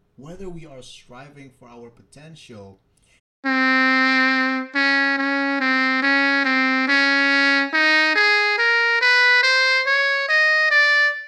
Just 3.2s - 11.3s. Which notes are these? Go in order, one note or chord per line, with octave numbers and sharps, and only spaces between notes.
C4
C#4
C#4
C4
C#4
C4
C#4
D#4
G#4
A#4
B4
C5
C#5
D#5
D5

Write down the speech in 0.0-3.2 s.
whether we are striving for our potential